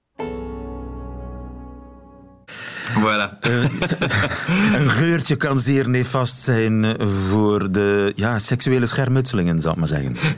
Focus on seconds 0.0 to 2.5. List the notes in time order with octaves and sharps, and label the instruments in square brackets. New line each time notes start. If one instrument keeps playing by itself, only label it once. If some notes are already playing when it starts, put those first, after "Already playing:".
[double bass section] B1 G2 C#4 [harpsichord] E2 [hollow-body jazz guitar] A4